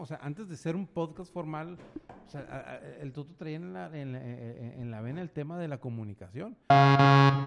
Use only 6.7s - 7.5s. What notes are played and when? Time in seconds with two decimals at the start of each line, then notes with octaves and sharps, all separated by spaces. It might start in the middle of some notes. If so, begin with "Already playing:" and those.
Already playing: C#3 F5
6.99 C#3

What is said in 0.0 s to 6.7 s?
O sea, antes de ser un podcast formal, o sea, a- a- el Toto traía en la, en, la, en- en la vena el tema de la comunicación.